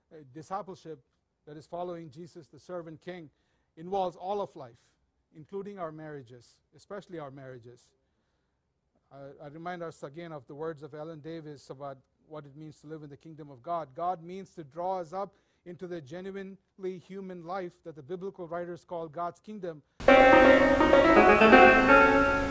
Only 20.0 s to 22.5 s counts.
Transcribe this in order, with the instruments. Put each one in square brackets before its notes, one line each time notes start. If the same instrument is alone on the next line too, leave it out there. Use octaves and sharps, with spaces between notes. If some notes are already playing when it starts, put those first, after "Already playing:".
[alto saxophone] C4 [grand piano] C#4
[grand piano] C#4
D#4
C#4
D#4
C#4
E4
[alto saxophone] G#3 [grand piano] F#4
[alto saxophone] G#3
A3
[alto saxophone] C4 [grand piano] F#4
[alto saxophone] C#4 [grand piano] A4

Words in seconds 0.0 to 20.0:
discipleship, that is following Jesus, the servant king, involves all of life, including our marriages, especially our marriages. Uh, I remind us again of the words of Ellen Davis about what it means to live in the kingdom of God. God means to draw us up into the genuinely human life that the biblical writers call God's kingdom